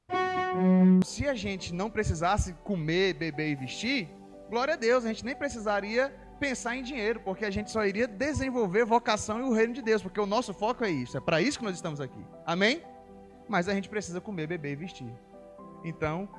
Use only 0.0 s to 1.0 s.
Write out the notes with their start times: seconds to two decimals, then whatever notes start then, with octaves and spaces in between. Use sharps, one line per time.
0.11 F#4
0.54 F#3